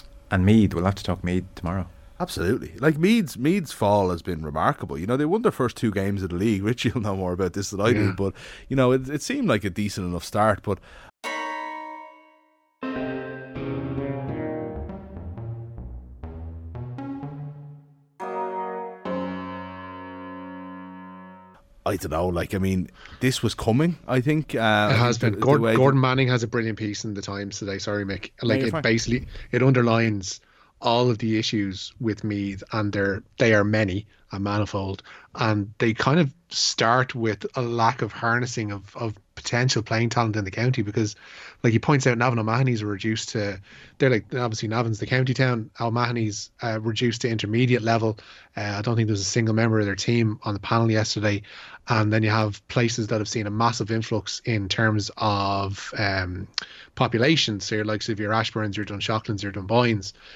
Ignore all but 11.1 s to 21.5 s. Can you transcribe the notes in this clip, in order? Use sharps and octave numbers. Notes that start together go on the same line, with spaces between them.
D#4 C#5 B5
C4 A4 C5 D#5
C3 G4
E2 C3 C4 C#4
C#3
G2 A#2 D#3
D2
G3
F2
A#2
B1
E2
B2
C#4
D3
F#3 A#3 D#5
F#2 C5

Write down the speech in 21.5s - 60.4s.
I don't know. Like, I mean, this was coming. I think uh, It has been. the- the Gordon, that- Gordon Manning has a brilliant piece in the Times today. Sorry, Mick. Like you're it fine. basically it underlines all of the issues with Meath, and they're they are many and manifold, and they kind of start with a lack of harnessing of of potential playing talent in the county because, like he points out, Navan O'Mahony's are reduced to they're like obviously Navan's the county town. O'Mahony's uh, reduced to intermediate level. Uh, I don't think there's a single member of their team on the panel yesterday, and then you have places that have seen a massive influx in terms of um, population. So you're like so if you're Ashbournes, you're Dunshaughlins, you're Dunboynes,